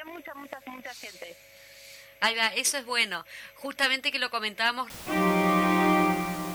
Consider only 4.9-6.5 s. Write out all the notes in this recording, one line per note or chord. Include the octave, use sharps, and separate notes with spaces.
F3 F#3 D#4 F4 G4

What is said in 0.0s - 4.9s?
mucha, mucha, mucha gente. Ahí va, eso es bueno. Justamente que lo comentábamos